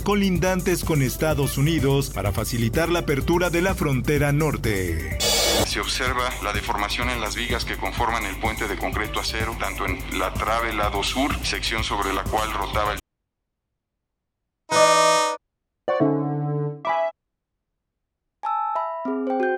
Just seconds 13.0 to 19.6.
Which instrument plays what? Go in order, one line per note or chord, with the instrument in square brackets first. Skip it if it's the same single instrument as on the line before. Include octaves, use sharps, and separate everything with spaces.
[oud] E3 D#5 [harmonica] D#4 [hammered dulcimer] B4 D5
[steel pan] C5 F#5 C#6 [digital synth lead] D5
[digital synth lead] D3 [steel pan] C#4 D#4 E5
[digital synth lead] E5 [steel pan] G#5 B5 D6
[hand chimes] G#5 A5 E6
E5 B5
C4 G#4
C5 G5
F#4 G6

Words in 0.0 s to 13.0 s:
colindantes con Estados Unidos para facilitar la apertura de la frontera norte. Se observa la deformación en las vigas que conforman el puente de concreto acero, tanto en la trave lado sur, sección sobre la cual rotaba el